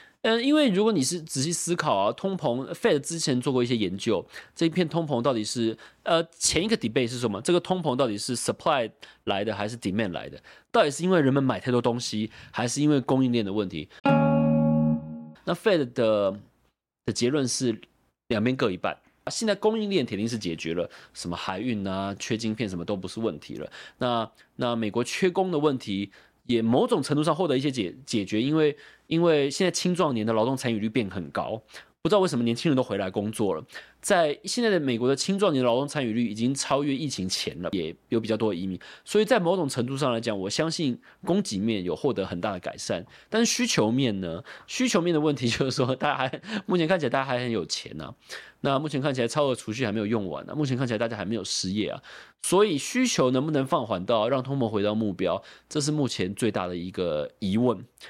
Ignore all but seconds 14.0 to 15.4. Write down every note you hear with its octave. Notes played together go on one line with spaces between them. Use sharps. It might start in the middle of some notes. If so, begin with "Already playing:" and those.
D#2 C#4